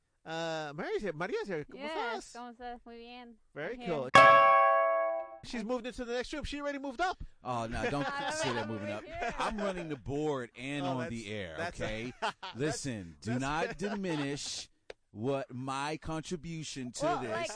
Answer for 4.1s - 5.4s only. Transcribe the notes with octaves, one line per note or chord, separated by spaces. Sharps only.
E4 C#5 G5